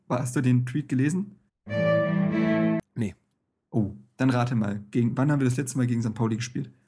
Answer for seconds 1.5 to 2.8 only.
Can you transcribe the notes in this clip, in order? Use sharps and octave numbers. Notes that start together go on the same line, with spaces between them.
A2 E3 G3 D5
A2 E3 G3
A2 E3 A3 E4